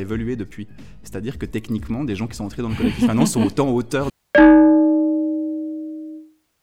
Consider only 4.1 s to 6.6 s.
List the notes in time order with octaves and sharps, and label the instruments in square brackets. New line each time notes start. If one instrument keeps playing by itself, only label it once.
[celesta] D#4 D5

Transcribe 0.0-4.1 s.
évolué depuis. C'est-à-dire que techniquement, des gens qui sont entrés dans le collectif maintenant sont autant auteurs